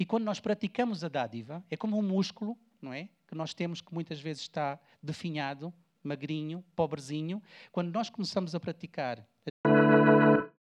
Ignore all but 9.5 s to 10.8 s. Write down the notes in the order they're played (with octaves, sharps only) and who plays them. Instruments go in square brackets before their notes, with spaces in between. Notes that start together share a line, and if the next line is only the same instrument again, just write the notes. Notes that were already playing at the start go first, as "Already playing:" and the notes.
[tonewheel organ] D3 A3 E4 B4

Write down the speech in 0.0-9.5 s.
quando nós praticamos a dádiva, é como um músculo, não é? Que nós temos que muitas vezes está definhado, magrinho, pobrezinho. Quando nós começamos a praticar a